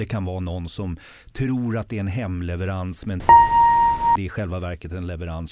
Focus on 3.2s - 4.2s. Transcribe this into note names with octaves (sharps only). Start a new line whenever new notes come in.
A#5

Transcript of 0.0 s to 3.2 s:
Det kan vara någon som tror att det är en hemleverans men